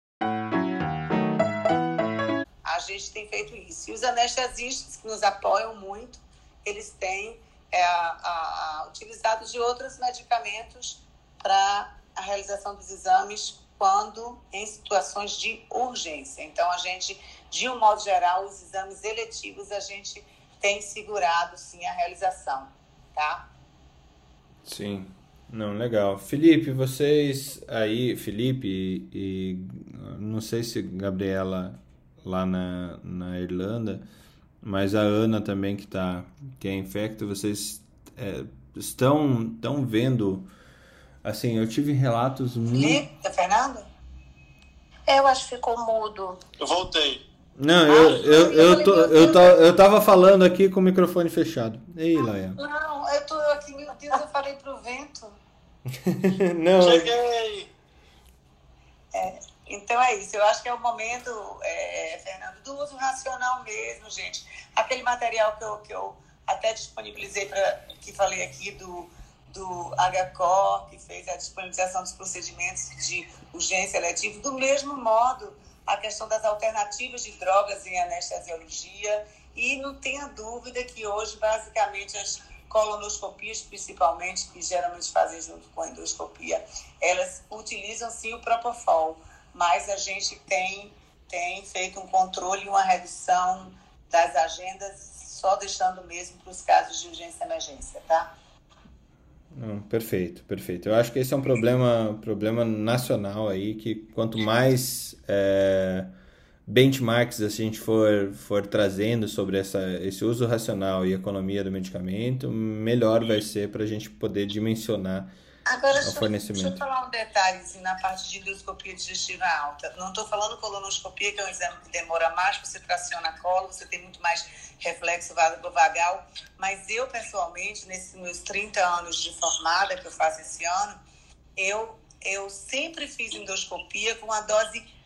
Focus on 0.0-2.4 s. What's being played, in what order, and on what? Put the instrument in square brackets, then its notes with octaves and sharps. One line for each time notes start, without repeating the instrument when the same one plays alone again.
[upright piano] A2 F#5
F#3 C#4 E4
D#2
D#3 F#3 A3 D#4
G#2 E5
E5
E3 B3 F#5
A2 E5
C#5
C#4 E4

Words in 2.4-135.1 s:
a gente tem feito isso. E os anestesistas, que nos apoiam muito, eles têm é, a, a, utilizado de outros medicamentos para a realização dos exames quando em situações de urgência. Então, a gente, de um modo geral, os exames eletivos, a gente tem segurado, sim, a realização, tá? Sim. Não, legal. Felipe, vocês aí, Felipe e, e não sei se Gabriela lá na, na Irlanda, mas a Ana também que está que é infecto, vocês é, estão, estão vendo. Assim, eu tive relatos muito. Eita, Fernando? Eu acho que ficou mudo. Eu voltei. Não, eu, eu, eu, tô, eu, tô, eu tava falando aqui com o microfone fechado. Ei, Laia. Não, eu tô aqui, meu Deus, eu falei pro vento. Não, Cheguei! É, então é isso, eu acho que é o momento, é, Fernando, do uso racional mesmo, gente. Aquele material que eu, que eu até disponibilizei, pra, que falei aqui do, do HCOR, que fez a disponibilização dos procedimentos de urgência letiva, do mesmo modo a questão das alternativas de drogas em anestesiologia, e não tenha dúvida que hoje, basicamente, as colonoscopias, principalmente, que geralmente fazem junto com a endoscopia, elas utilizam sim o Propofol, mas a gente tem, tem feito um controle e uma redução das agendas, só deixando mesmo para os casos de urgência e emergência, tá? Não, perfeito, perfeito. Eu acho que esse é um problema, problema nacional aí, que quanto mais é, benchmarks a gente for, for trazendo sobre essa, esse uso racional e economia do medicamento, melhor vai ser para a gente poder dimensionar Agora, deixa, deixa eu falar um detalhe assim, na parte de endoscopia digestiva alta. Não estou falando colonoscopia, que é um exame que demora mais, você traciona a colo, você tem muito mais reflexo vagal. Mas eu, pessoalmente, nesses meus 30 anos de formada, que eu faço esse ano, eu, eu sempre fiz endoscopia com a dose